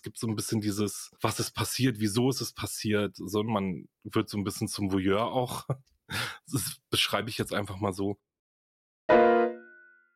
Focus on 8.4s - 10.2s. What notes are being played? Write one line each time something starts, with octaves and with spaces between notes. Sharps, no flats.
A#3 F4 B4 D#5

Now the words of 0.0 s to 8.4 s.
gibt so ein bisschen dieses, was ist passiert, wieso ist es passiert, so man wird so ein bisschen zum Voyeur auch. Das beschreibe ich jetzt einfach mal so.